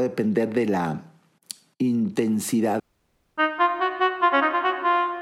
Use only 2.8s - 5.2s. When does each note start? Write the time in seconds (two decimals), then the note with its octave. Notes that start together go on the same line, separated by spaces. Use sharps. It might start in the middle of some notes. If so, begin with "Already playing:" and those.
3.39 D#4
3.59 F4
3.81 F#4
4.01 F#4
4.22 F4
4.33 C#4
4.42 D#4
4.54 F4
4.64 F#4
4.84 F4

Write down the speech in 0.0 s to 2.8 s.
a depender de la intensidad